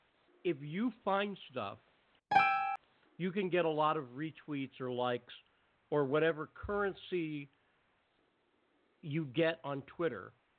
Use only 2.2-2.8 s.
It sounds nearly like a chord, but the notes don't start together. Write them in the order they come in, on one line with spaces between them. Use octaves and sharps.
G#5 G5 E6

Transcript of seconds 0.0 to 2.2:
if you find stuff,